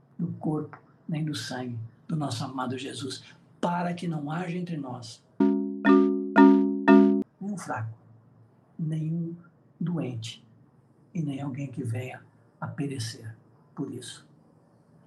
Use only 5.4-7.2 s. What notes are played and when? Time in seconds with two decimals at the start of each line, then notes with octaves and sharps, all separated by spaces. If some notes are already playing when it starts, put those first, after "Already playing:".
Already playing: G#3 C#4 F#4
5.85 G#3 C#4 F#4
6.36 G#3 C#4 F#4
6.88 G#3 C#4 F#4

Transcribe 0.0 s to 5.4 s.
do corpo nem do sangue do nosso amado Jesus, para que não haja entre nós